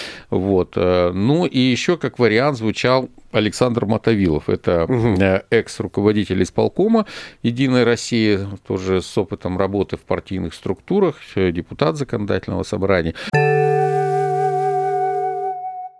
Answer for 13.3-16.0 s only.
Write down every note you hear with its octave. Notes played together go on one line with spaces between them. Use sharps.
D3 G4 A4 F#5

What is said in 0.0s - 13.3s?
Вот. Ну и еще как вариант звучал Александр Мотовилов. Это угу. экс-руководитель исполкома «Единой России», тоже с опытом работы в партийных структурах, депутат законодательного собрания.